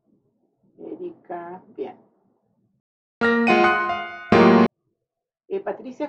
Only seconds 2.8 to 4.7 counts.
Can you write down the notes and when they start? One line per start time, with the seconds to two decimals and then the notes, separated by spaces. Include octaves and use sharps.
3.21 A#3 F6 A#6
3.47 G#3 F4 F#5 D#7
3.64 C6 D#6 F#6 C#7
3.89 F5
4.32 A2 F#3 G#3 A#3 F4 G4